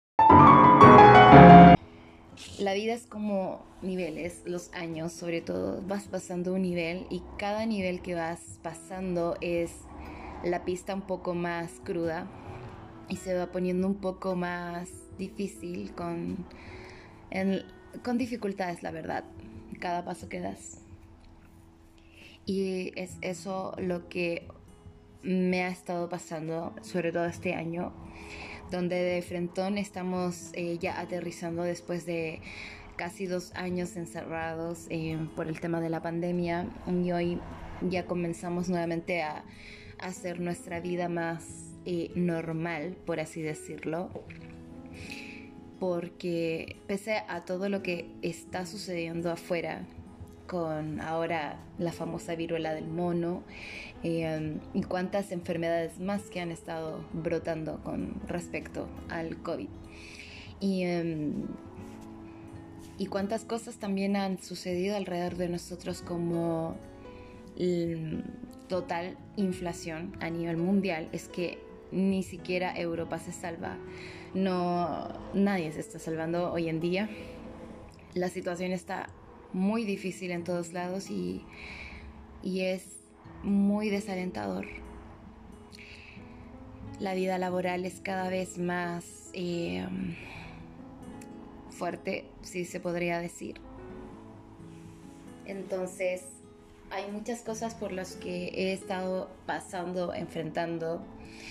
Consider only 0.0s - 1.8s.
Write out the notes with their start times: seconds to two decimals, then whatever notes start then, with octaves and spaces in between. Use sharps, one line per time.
0.19 A5
0.30 F#1 F#2 D3 B5
0.39 D6
0.47 C#6
0.64 B5
0.81 B1 B2 G#3 C#6
0.98 G#5
1.15 F#5
1.32 D2 C#3 F3 F5
1.49 F5